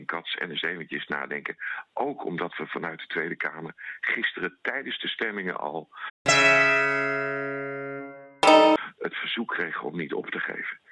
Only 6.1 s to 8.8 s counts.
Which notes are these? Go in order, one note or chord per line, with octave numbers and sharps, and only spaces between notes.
C#3 E5
G3 D#4 A4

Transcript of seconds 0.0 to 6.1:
Kats en eens eventjes nadenken. Ook omdat we vanuit de Tweede Kamer gisteren tijdens de stemmingen al